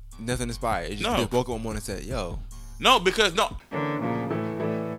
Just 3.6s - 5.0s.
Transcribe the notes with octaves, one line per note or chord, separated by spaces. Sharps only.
D3 E3 A#3 C#4
D2 A#2 C#3 F3 A#3
A2 E3 A3 E4
A2 E3 A3 E4 A4 D5